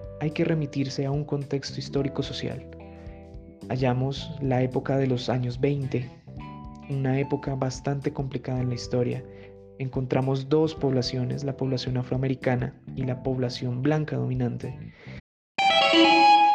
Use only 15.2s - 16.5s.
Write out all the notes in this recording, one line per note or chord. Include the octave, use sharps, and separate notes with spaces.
G5
E5
C#5
E4
G#5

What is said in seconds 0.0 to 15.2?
hay que remitirse a un contexto histórico-social. Hallamos la época de los años 20, una época bastante complicada en la historia. Encontramos dos poblaciones, la población afroamericana y la población blanca dominante